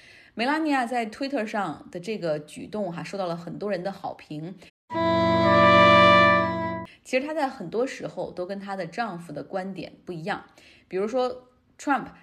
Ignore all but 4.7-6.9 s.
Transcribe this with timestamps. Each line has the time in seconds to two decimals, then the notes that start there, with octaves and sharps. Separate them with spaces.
4.94 F#2 A#2 E4
5.45 D5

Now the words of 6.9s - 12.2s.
其实她在很多时候都跟她的丈夫的观点不一样。比如说，Trump，